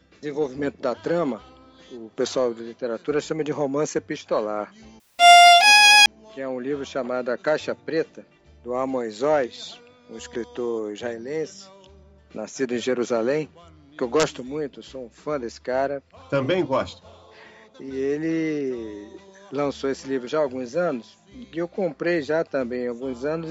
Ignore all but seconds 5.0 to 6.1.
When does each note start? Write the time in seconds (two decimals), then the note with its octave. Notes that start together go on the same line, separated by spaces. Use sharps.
5.21 F5
5.63 G#5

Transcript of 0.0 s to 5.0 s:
desenvolvimento da trama. O pessoal de literatura chama de romance epistolar,